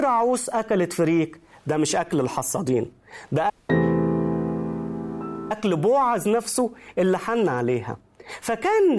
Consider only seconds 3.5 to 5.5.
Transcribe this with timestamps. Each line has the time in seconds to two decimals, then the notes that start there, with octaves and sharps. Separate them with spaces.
3.69 E2 C3 E3 A3 C4 A#6
5.21 E6